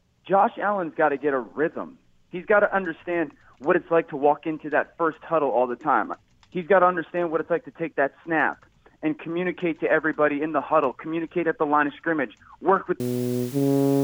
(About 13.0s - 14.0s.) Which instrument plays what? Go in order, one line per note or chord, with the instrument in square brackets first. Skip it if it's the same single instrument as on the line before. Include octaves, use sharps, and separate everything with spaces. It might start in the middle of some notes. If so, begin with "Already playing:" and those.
Already playing: [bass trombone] B2
C#3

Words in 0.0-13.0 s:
Josh Allen's got to get a rhythm. He's got to understand what it's like to walk into that first huddle all the time. He's got to understand what it's like to take that snap and communicate to everybody in the huddle, communicate at the line of scrimmage, work with